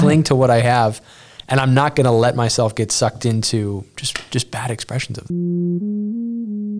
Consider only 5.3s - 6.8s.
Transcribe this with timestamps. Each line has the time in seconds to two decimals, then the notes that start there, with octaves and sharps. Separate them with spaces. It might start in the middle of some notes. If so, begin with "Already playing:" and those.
Already playing: F3
5.80 G#3
6.13 A#3
6.46 G#3